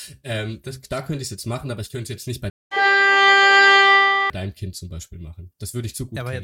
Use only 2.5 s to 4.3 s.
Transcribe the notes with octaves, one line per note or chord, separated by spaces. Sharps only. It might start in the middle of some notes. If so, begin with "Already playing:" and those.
G4